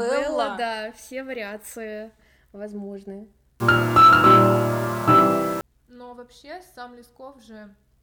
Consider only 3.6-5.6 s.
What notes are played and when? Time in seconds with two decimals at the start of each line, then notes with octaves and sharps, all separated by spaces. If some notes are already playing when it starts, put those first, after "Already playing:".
Already playing: A#2 G3
3.68 F6
3.96 E6
4.13 F6
4.24 A#2 G3 E6
5.07 C3 E3 G3 E6